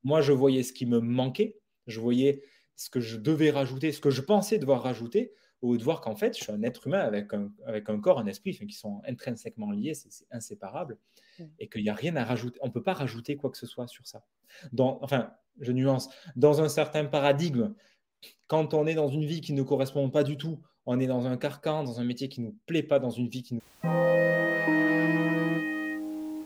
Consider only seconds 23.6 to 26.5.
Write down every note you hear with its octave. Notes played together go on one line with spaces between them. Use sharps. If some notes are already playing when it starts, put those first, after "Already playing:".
D#3 E3 G#3 C4 D#5
D#4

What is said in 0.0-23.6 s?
Moi je voyais ce qui me manquait, je voyais ce que je devais rajouter, ce que je pensais devoir rajouter, ou de voir qu'en fait, je suis un être humain avec un, avec un corps, un esprit, qui sont intrinsèquement liés, c'est inséparable, et qu'il n'y a rien à rajouter. On ne peut pas rajouter quoi que ce soit sur ça. Dans, enfin, je nuance, dans un certain paradigme, quand on est dans une vie qui ne correspond pas du tout, on est dans un carcan, dans un métier qui ne nous plaît pas, dans une vie qui ne